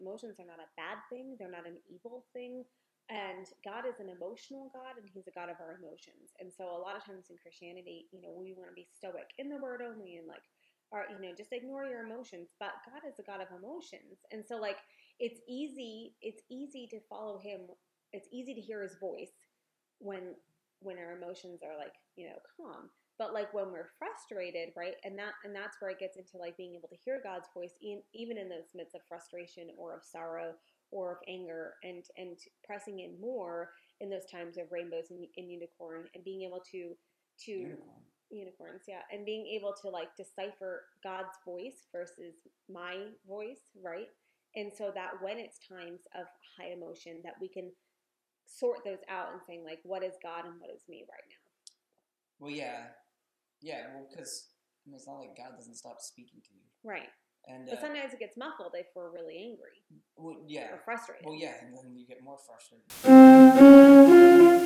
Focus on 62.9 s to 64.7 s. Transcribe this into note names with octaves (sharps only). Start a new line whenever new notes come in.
C4
C#4
F4